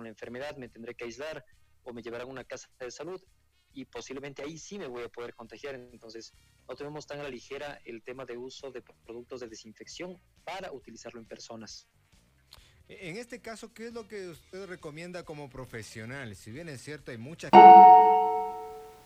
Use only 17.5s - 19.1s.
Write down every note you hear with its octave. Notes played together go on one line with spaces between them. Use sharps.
A4 F#5 A#5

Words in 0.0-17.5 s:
la enfermedad, me tendré que aislar o me llevarán a una casa de salud y posiblemente ahí sí me voy a poder contagiar. Entonces, no tenemos tan a la ligera el tema de uso de productos de desinfección para utilizarlo en personas. En este caso, ¿qué es lo que usted recomienda como profesional? Si bien es cierto, hay mucha